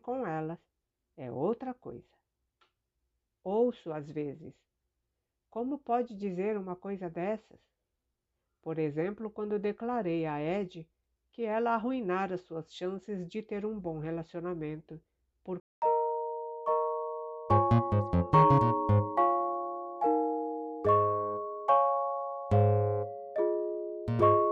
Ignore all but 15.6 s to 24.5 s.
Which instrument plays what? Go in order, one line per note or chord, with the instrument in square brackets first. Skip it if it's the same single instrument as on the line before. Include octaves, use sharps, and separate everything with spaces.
[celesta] A#4 D#5 A#5
A#4 D#5 A#5 C#6
[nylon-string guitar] G#2 [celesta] F4 C#5 G#5 C#6
[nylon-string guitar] A#2
G#2
F2
[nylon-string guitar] D#3 [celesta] D#4 G#4 C#5 A#5 C#6
[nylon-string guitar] C#3
A#2
G#2
[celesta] F4 C#5 F5 G#5 C#6
D#4 A#4 F5 G#5
[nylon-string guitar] G#2 [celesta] G#4 D#5 C#6
[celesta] C#5 F5 G#5 C#6
[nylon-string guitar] G#2 [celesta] G#4 C#5 F5
[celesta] F4 G#4 D#5
[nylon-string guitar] A#2
[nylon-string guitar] G#2 [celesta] F4 G#4 D#5 C#6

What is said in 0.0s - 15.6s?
com elas é outra coisa. Ouço às vezes: como pode dizer uma coisa dessas? Por exemplo, quando declarei a Ed que ela arruinara suas chances de ter um bom relacionamento por